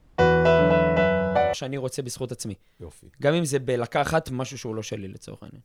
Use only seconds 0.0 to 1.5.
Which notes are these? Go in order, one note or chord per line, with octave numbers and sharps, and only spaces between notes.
E2 F#4 B4
B4 E5
D3 F#3
B4 E5
F#2 B4 E5
F#3 D5 F#5